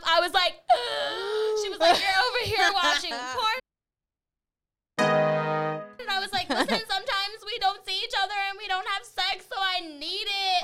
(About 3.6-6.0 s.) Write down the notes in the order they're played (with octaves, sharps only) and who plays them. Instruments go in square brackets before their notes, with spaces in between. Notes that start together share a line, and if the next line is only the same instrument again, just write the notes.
[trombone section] D#3 [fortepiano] G#3 B3 [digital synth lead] D#5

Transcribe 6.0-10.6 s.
And I was like, Listen, sometimes we don't see each other and we don't have sex, so I need it.